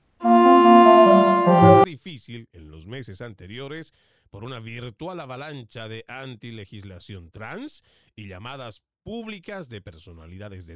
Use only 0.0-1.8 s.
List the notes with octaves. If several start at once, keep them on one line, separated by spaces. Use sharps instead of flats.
A#3 F4
C4
A#3
A3
G3
F3 G4
A2